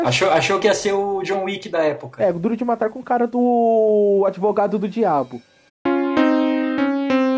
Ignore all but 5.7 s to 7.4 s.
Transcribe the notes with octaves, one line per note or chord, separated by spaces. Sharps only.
C#4 F4
C4 D#4
C#4
C4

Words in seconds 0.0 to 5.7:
Achou, achou que ia ser o John Wick da época. É, Duro de Matar com o cara do Advogado do Diabo.